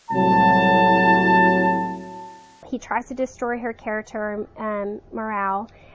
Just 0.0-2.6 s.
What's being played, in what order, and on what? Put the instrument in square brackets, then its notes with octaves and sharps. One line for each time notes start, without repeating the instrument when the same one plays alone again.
[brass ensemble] C2 A2 F#3 A5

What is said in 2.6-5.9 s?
He tries to destroy her character um, morale.